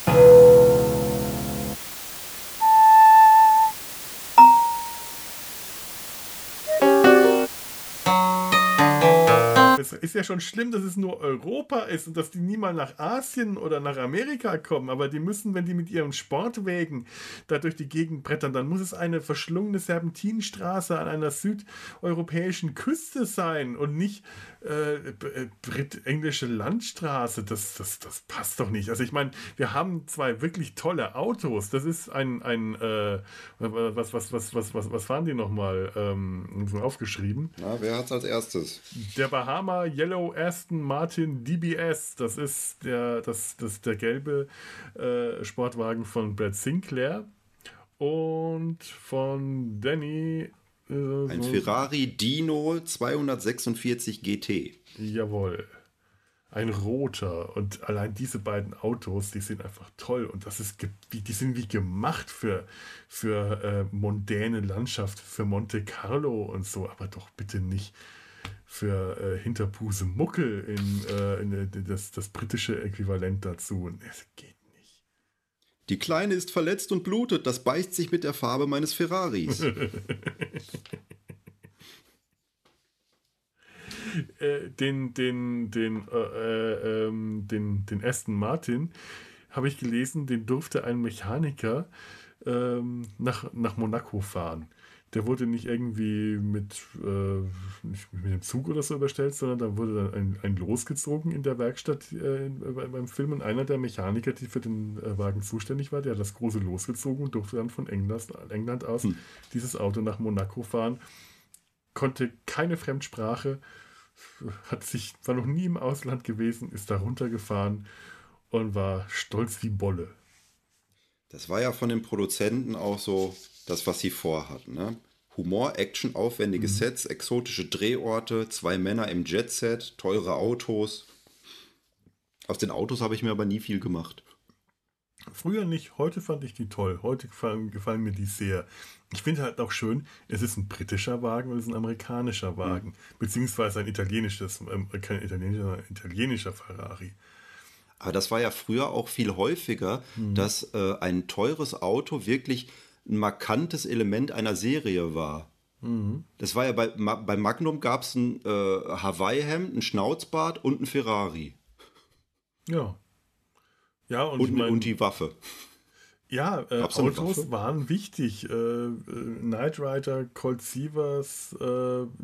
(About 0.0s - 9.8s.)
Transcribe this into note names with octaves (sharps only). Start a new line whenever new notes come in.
E1 C#2 B3 G#4 B4 D#7
A5
A#5
D#5
C#4 G4
C4 F#4 D5
A#4
F#3
D#5
D3
E3
A#2
C4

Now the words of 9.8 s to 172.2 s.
Es ist ja schon schlimm, dass es nur Europa ist und dass die niemals nach Asien oder nach Amerika kommen, aber die müssen, wenn die mit ihren Sportwägen da durch die Gegend brettern, dann muss es eine verschlungene Serpentinstraße an einer südeuropäischen Küste sein und nicht äh, äh englische Landstraße. Das, das, das passt doch nicht. Also ich meine, wir haben zwei wirklich tolle Autos. Das ist ein, ein äh, was, was, was, was, was, was fahren die nochmal ähm, aufgeschrieben? Na, wer hat's als erstes? Der Bahama Yellow Aston Martin DBS. Das ist der, das, das der gelbe äh, Sportwagen von Brad Sinclair. Und von Danny. Äh, Ein so Ferrari Dino 246 GT. Jawohl ein roter und allein diese beiden Autos, die sind einfach toll und das ist die sind wie gemacht für für äh, mondäne Landschaft, für Monte Carlo und so, aber doch bitte nicht für äh, Hinterpuse Muckel in, äh, in, in äh, das, das britische Äquivalent dazu. Es geht nicht. Die Kleine ist verletzt und blutet, das beißt sich mit der Farbe meines Ferraris. Äh, den, den, den, äh, äh, ähm, den, den Aston Martin, habe ich gelesen, den durfte ein Mechaniker ähm, nach, nach Monaco fahren. Der wurde nicht irgendwie mit, äh, nicht mit dem Zug oder so überstellt, sondern da wurde dann ein, ein losgezogen in der Werkstatt äh, beim Film und einer der Mechaniker, die für den äh, Wagen zuständig war, der hat das große losgezogen und durfte dann von England, England aus hm. dieses Auto nach Monaco fahren. Konnte keine Fremdsprache, hat sich, war noch nie im Ausland gewesen, ist da runtergefahren und war stolz wie Bolle. Das war ja von den Produzenten auch so das, was sie vorhatten. Ne? Humor, Action, aufwendige mhm. Sets, exotische Drehorte, zwei Männer im Jetset, teure Autos. Aus den Autos habe ich mir aber nie viel gemacht. Früher nicht, heute fand ich die toll. Heute gefallen, gefallen mir die sehr. Ich finde halt auch schön, es ist ein britischer Wagen und es ist ein amerikanischer Wagen. Mhm. Beziehungsweise ein italienisches, äh, kein italienischer, sondern italienischer Ferrari. Aber das war ja früher auch viel häufiger, mhm. dass äh, ein teures Auto wirklich ein markantes Element einer Serie war. Mhm. Das war ja bei, bei Magnum gab es ein äh, Hawaii-Hemd, ein Schnauzbart und ein Ferrari. Ja. Ja, und, Und, ich mein, und die Waffe. ja, äh, Autos waren wichtig. Äh, äh, Knight Rider, Colt Sievers, äh,